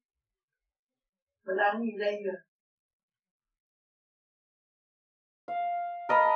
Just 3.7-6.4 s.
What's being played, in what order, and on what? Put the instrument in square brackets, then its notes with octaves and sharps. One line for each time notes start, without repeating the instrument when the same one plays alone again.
[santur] F5
A#4 D#5 A5 B5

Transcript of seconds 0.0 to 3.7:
Mình ăn gì đây rồi